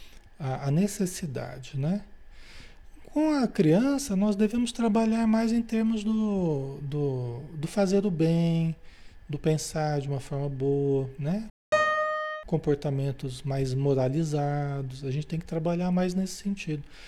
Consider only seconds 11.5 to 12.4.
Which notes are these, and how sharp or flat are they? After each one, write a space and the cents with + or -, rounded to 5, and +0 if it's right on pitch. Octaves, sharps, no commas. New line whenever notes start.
D#5 -20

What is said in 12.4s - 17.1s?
Comportamentos mais moralizados. A gente tem que trabalhar mais nesse sentido.